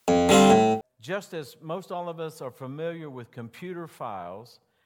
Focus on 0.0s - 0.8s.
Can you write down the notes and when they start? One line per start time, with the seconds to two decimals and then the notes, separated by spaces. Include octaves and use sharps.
0.08 F2
0.29 D3 G3 C4 F4
0.50 A2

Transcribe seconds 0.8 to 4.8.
just as most all of us are familiar with computer files,